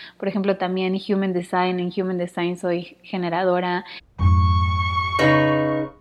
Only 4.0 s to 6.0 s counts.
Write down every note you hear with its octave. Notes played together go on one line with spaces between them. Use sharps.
F2 G#2 C#6
C#3 D#4 B4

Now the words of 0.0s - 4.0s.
por ejemplo también Human Design, en Human Design soy generadora,